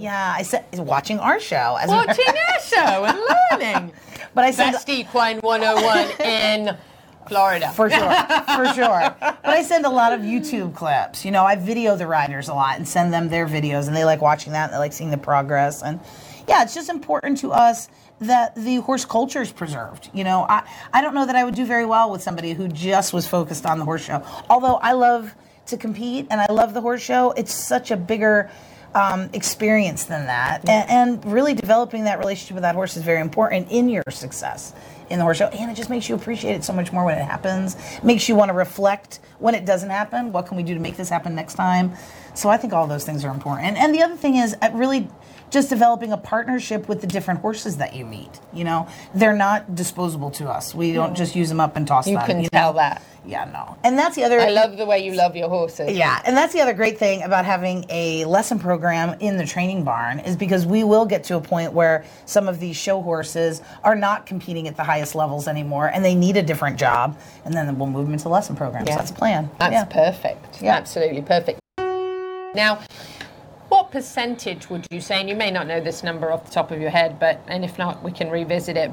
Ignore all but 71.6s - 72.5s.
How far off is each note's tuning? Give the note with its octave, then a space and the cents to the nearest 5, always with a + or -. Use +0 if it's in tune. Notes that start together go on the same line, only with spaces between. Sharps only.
F#4 +10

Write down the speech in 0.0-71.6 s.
yeah, I said watching our show. As Watching our show and learning. But I said Best Equine 101 in Florida. For sure, for sure. But I send a lot of YouTube clips. You know, I video the riders a lot and send them their videos, and they like watching that. And they like seeing the progress, and yeah, it's just important to us that the horse culture is preserved. You know, I I don't know that I would do very well with somebody who just was focused on the horse show. Although I love to compete and I love the horse show, it's such a bigger um, experience than that. And, and really developing that relationship with that horse is very important in your success in the horse show. And it just makes you appreciate it so much more when it happens. Makes you want to reflect when it doesn't happen. What can we do to make this happen next time? So I think all those things are important. And, and the other thing is I really just developing a partnership with the different horses that you meet. You know, they're not disposable to us. We don't just use them up and toss them. You them. can know? tell that. Yeah, no. And that's the other. I love the way you love your horses. Yeah, and that's the other great thing about having a lesson program in the training barn is because we will get to a point where some of these show horses are not competing at the highest levels anymore and they need a different job, and then we'll move them into lesson programs. Yeah. That's the plan. That's yeah. perfect. Yeah. Absolutely perfect.